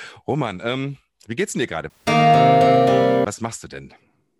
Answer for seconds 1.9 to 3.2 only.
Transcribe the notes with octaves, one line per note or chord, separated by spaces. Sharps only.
D#3 A#3
C3
C3
G3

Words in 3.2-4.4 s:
Was machst du denn?